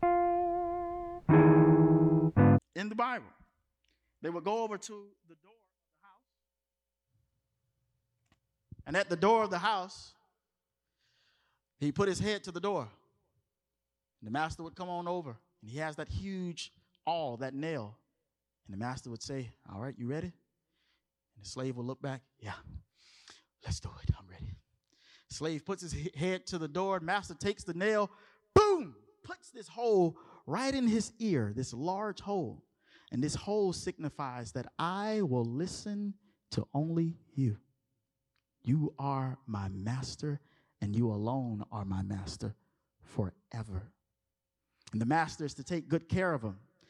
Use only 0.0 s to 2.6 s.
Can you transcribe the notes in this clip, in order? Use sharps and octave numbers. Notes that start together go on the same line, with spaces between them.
F4
D#3 E3 D#4 E4 G#4
G#2 D3 B3 F4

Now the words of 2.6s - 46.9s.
in the Bible. They would go over to the door of the house. And at the door of the house, he put his head to the door. And the master would come on over, and he has that huge awl, that nail. And the master would say, All right, you ready? And the slave would look back, Yeah, let's do it. I'm ready. Slave puts his head to the door, master takes the nail, boom, puts this hole right in his ear, this large hole. And this hole signifies that I will listen to only you. You are my master, and you alone are my master forever. And the master is to take good care of him.